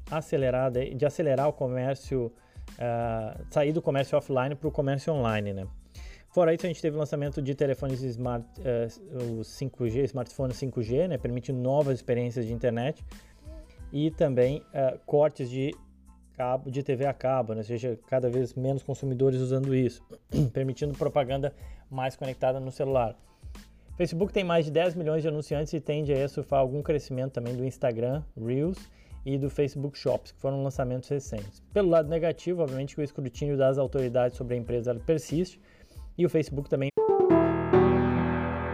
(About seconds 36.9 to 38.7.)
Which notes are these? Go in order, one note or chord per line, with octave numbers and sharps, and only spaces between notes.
A4
G4
F#4
E1 E4
E2 B2 G3 F#4
E1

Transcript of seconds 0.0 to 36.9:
acelerada, de acelerar o comércio, uh, sair do comércio offline para o comércio online, né? Fora isso, a gente teve o lançamento de telefones smart, uh, 5G, smartphones 5G, né, permitindo novas experiências de internet e também uh, cortes de cabo, de TV a cabo, né? ou seja, cada vez menos consumidores usando isso, permitindo propaganda mais conectada no celular. Facebook tem mais de 10 milhões de anunciantes e tende a surfar algum crescimento também do Instagram, Reels e do Facebook Shops, que foram lançamentos recentes. Pelo lado negativo, obviamente, o escrutínio das autoridades sobre a empresa persiste e o Facebook também